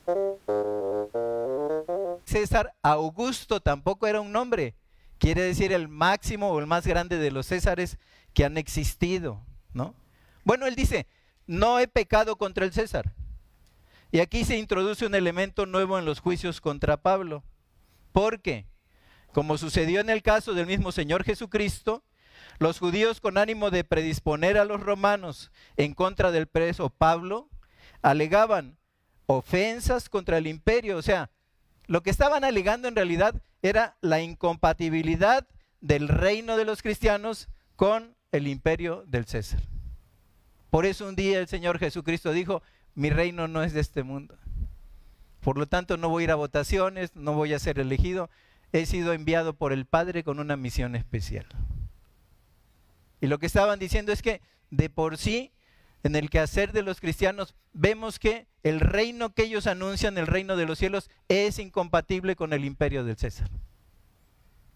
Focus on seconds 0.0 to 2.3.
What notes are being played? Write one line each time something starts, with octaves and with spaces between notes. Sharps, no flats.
F3
G3
G#2
G#2
G2
G#2
A#2
C3
D3
D#3
F3
G3
F3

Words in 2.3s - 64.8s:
César Augusto, tampoco era un nombre. Quiere decir el máximo o el más grande de los Césares que han existido, ¿no? Bueno, él dice, no he pecado contra el César. Y aquí se introduce un elemento nuevo en los juicios contra Pablo. Porque, como sucedió en el caso del mismo Señor Jesucristo, los judíos con ánimo de predisponer a los romanos en contra del preso Pablo, alegaban ofensas contra el imperio. O sea, lo que estaban alegando en realidad era la incompatibilidad del reino de los cristianos con el imperio del César. Por eso un día el Señor Jesucristo dijo, mi reino no es de este mundo. Por lo tanto, no voy a ir a votaciones, no voy a ser elegido. He sido enviado por el Padre con una misión especial. Y lo que estaban diciendo es que de por sí, en el quehacer de los cristianos, vemos que el reino que ellos anuncian, el reino de los cielos, es incompatible con el imperio del César.